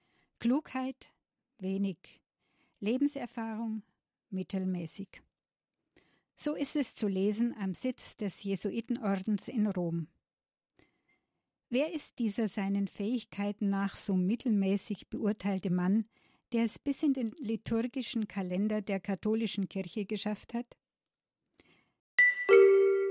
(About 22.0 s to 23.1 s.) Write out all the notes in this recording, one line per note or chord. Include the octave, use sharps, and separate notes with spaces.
B6
G4 A#4 C#7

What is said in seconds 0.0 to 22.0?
Klugheit wenig, Lebenserfahrung mittelmäßig. So ist es zu lesen am Sitz des Jesuitenordens in Rom. Wer ist dieser seinen Fähigkeiten nach so mittelmäßig beurteilte Mann, der es bis in den liturgischen Kalender der katholischen Kirche geschafft hat?